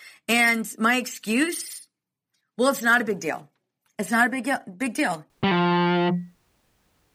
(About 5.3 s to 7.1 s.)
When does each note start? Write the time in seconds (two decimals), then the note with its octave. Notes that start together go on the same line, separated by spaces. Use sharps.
5.43 G3
5.51 F3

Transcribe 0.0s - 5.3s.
And my excuse, well, it's not a big deal. It's not a big, big deal.